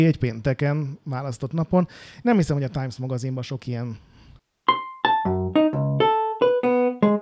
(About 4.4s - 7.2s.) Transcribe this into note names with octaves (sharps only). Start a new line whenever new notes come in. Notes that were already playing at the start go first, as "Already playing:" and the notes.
C6
A5
F#2
D#4
C#2
A4
B4
B3
G#3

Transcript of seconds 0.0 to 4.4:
egy pénteken választott napon. Nem hiszem, hogy a Times magazinban sok ilyen...